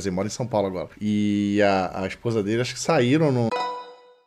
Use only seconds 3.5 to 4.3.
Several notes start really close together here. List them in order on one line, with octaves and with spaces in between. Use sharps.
B4 F#5 B5